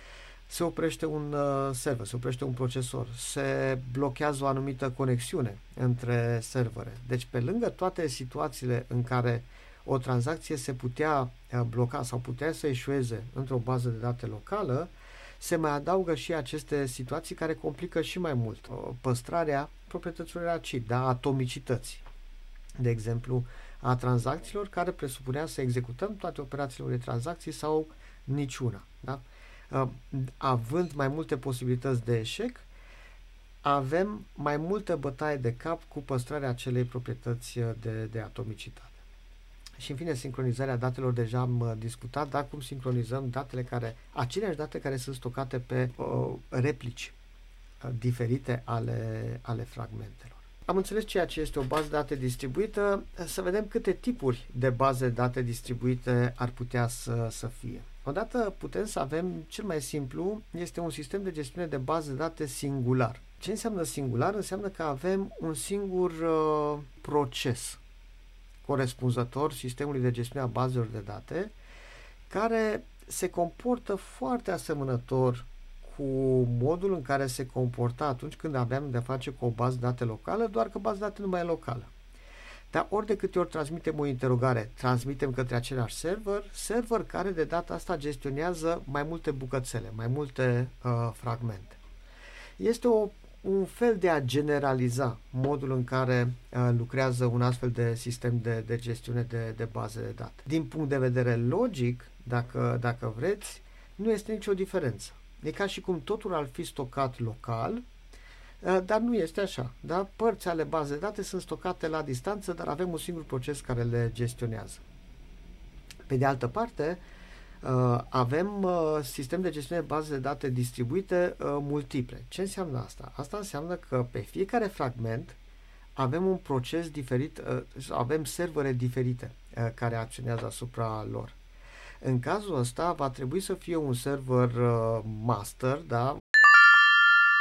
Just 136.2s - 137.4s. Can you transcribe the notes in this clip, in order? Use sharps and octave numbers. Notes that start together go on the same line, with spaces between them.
A6
D6
F6
F6
D6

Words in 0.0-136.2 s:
Se oprește un uh, server, se oprește un procesor, se blochează o anumită conexiune între servere. Deci, pe lângă toate situațiile în care o tranzacție se putea uh, bloca sau putea să eșueze într-o bază de date locală, se mai adaugă și aceste situații care complică și mai mult păstrarea proprietăților acid, da, atomicității. De exemplu, a tranzacțiilor care presupunea să executăm toate operațiile de tranzacții sau niciuna. Da? Uh, având mai multe posibilități de eșec, avem mai multă bătaie de cap cu păstrarea acelei proprietăți uh, de, de atomicitate. Și în fine, sincronizarea datelor, deja am uh, discutat, dar cum sincronizăm datele care, aceleași date care sunt stocate pe uh, replici uh, diferite ale, ale fragmentelor. Am înțeles ceea ce este o bază de date distribuită, să vedem câte tipuri de baze de date distribuite ar putea să, să fie. Odată putem să avem, cel mai simplu, este un sistem de gestiune de baze de date singular. Ce înseamnă singular? Înseamnă că avem un singur uh, proces corespunzător sistemului de gestiune a bazelor de date, care se comportă foarte asemănător cu modul în care se comporta atunci când aveam de-a face cu o bază de date locală, doar că bază de date nu mai e locală. Dar ori de câte ori transmitem o interogare, transmitem către același server, server care de data asta gestionează mai multe bucățele, mai multe uh, fragmente. Este o un fel de a generaliza modul în care uh, lucrează un astfel de sistem de, de gestiune de, de baze de date. Din punct de vedere logic, dacă, dacă vreți, nu este nicio diferență. E ca și cum totul ar fi stocat local, uh, dar nu este așa. Da? Părți ale bazei de date sunt stocate la distanță, dar avem un singur proces care le gestionează. Pe de altă parte, uh, Uh, avem uh, sistem de gestiune de baze de date distribuite uh, multiple. Ce înseamnă asta? Asta înseamnă că pe fiecare fragment avem un proces diferit, uh, avem servere diferite uh, care acționează asupra lor. În cazul ăsta va trebui să fie un server uh, master, da?